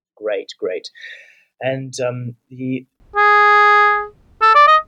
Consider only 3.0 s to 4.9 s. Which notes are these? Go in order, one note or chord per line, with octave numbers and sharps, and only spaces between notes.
G#4
A4
D5
D#5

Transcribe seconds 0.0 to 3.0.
Great, great. And um, the